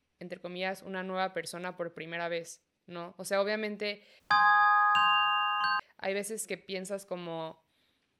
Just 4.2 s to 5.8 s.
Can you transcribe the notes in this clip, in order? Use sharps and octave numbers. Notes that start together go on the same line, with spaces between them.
G#5 C6 D#6 G6 G#6
C6 G6 F7
C6 G6